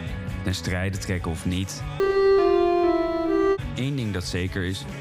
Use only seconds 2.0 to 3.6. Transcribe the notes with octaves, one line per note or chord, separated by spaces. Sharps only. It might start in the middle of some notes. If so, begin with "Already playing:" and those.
Already playing: G4
F4
E4
G4